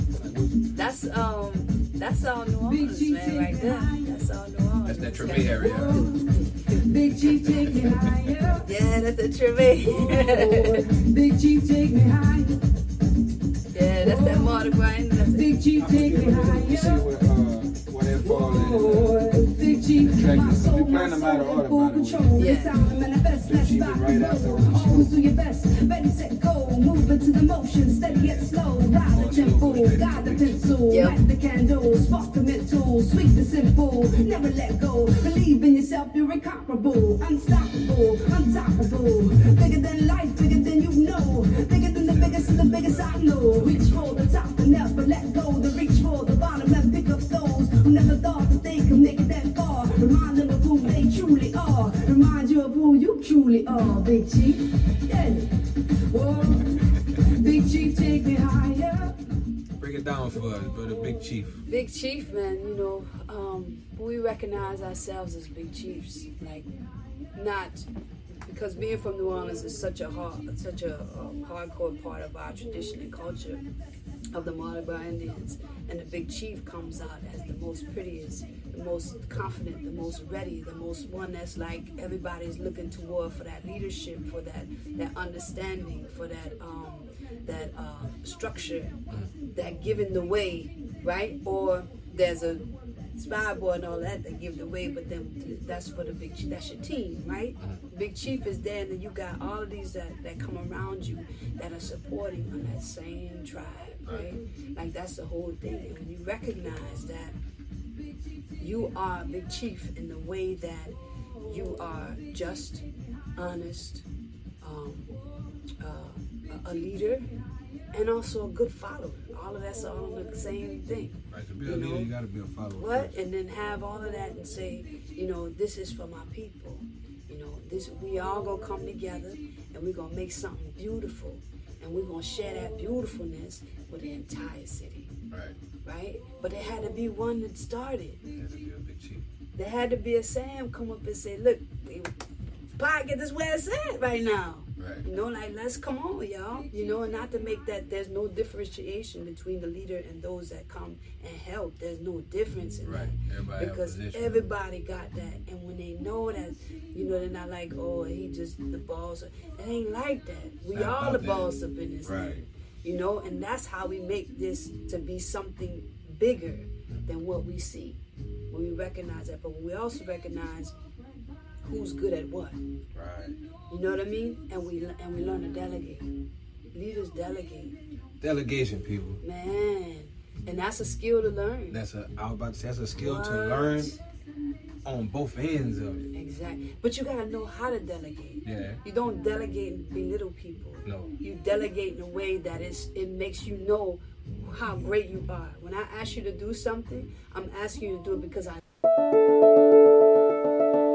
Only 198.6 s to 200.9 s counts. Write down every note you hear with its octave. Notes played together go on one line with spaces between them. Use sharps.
E5
D4
A4
D4
E5
D4
A4
D4
E5
D4
A4
D4
E5
D4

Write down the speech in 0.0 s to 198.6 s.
Like, what- That's um, that's all New Orleans, man, right there. That's all New Orleans. That's that It's Treme got- area. Big Chief, take me higher. Yeah, that's a Treme. Big Chief, take me higher. yeah, that's that Mardi Gras. That's it. Big Chief, I take me forget what you see higher. Big Track my soul, my soul, full control. Always do your best. Ready, set, go. The motion. Steady yet slow. Ride the. Guide the pencil. Light the. Spark the the. Never let go. Believe in yourself. You're incomparable. Unstoppable. Unstoppable. Bigger than life. Bigger than you know. Bigger than the biggest and the biggest I know. Reach for the top and never let go. The reach never thought that they could make it that far. Remind them of who they truly are. Remind you of who you truly are, Big Chief. Yeah. Whoa. Big Chief, take me higher. Break it down for us, brother. Big Chief. Big Chief, man, you know, um, we recognize ourselves as big chiefs. Like, not because being from New Orleans is such a hard, such a, a hardcore part of our tradition and culture of the Mardi Gras Indians. And the big chief comes out as the most prettiest, the most confident, the most ready, the most one that's like everybody's looking toward for that leadership, for that that understanding, for that um, that uh, structure, that giving the way, right? Or there's a spy boy and all that that give the way, but then that's for the big chief. That's your team, right? Big chief is there, and then you got all of these that, that come around you that are supporting on that same tribe, right? Like that's the whole thing. And when you recognize that, You are big chief in the way that you are just, honest, um, uh, a leader, and also a good follower. All of that's all the same thing. Right, to be a You leader, know? you gotta be a follower. What? first. And then have all of that and say, you know, this is for my people. You know, this we all gonna come together and we're gonna make something beautiful. And we're gonna share that beautifulness with the entire city. Right. Right? But it had to be one that started. You have to be a big chief. There had to be a Sam come up and say, look, pocket this where it's at right now. Right. You know, like let's come on, y'all. You know, and not to make that there's no differentiation between the leader and those that come and help. There's no difference in Right. that. Everybody because everybody got that. And when they know that, you know, they're not like, oh, he just the boss. It ain't like that. We all the boss up in this Right. thing. You know, and that's how we make this to be something bigger than what we see. When we recognize that, but when we also recognize who's good at what. Right. You know what I mean? And we and we learn to delegate. Leaders delegate, Delegation, people. man, and that's a skill to learn. That's a. I was about to say that's a skill to learn on both ends of it. Exactly. But you gotta know how to delegate. Yeah. You don't delegate and belittle people. No. You delegate in a way that is it makes you know how great you are. When I ask you to do something, I'm asking you to do it because I